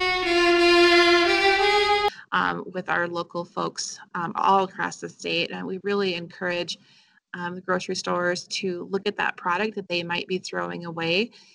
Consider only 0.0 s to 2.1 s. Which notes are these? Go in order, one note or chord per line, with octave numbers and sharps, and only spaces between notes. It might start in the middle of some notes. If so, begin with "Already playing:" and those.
Already playing: F#4
F4
F4
G4
G#4